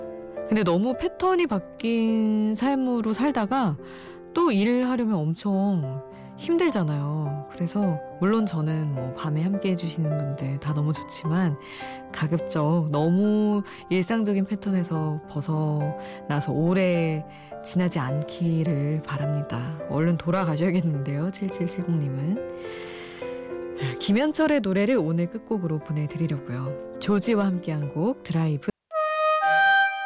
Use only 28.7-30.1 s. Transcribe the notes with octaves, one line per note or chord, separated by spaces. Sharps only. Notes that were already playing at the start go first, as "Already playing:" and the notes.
D#5
G5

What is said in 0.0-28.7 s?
근데 너무 패턴이 바뀐 삶으로 살다가 또 일을 하려면 엄청 힘들잖아요. 그래서 물론 저는 뭐 밤에 함께 해주시는 분들 다 너무 좋지만 가급적 너무 일상적인 패턴에서 벗어나서 오래 지나지 않기를 바랍니다. 얼른 돌아가셔야겠는데요. 7770님은. 김현철의 노래를 오늘 끝곡으로 보내드리려고요. 조지와 함께한 곡 드라이브